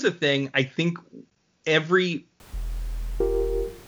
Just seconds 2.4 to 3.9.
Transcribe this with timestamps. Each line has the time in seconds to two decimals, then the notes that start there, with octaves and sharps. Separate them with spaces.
2.54 E1
3.20 F4 G4 A#4